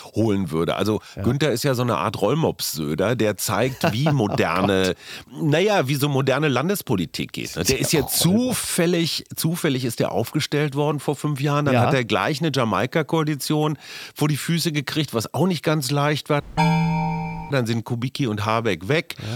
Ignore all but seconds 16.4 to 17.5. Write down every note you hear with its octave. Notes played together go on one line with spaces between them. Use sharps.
E3 G5 A5 A#5 D7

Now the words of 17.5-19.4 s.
Dann sind Kubicki und Habeck weg.